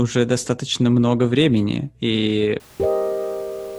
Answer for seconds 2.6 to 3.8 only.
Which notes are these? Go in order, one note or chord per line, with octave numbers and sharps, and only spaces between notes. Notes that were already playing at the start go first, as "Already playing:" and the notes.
G4 A#4 C5 D#5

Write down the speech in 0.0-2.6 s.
уже достаточно много времени, и